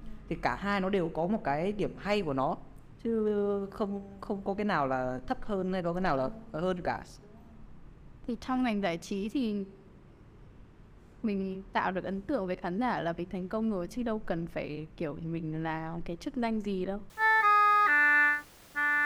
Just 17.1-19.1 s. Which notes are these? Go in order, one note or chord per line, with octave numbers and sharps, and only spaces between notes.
A4
G#4
D4
D4